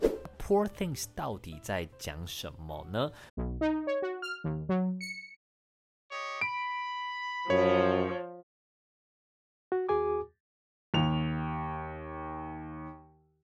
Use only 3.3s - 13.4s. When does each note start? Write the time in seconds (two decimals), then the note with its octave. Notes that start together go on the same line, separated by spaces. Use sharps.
3.37 B1
3.61 D#4
3.87 C#5
4.02 F#4
4.22 F6
4.44 D#2
4.69 F#3
5.01 C#7
6.11 G4 C#5 D#5
6.41 B5 D7
7.50 F#2 F3 C#5
9.72 F#4
9.89 D#2 F#4 G#4 G#5 D6
10.94 D#2 F7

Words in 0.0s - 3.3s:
Poor Things 到底在讲什么呢？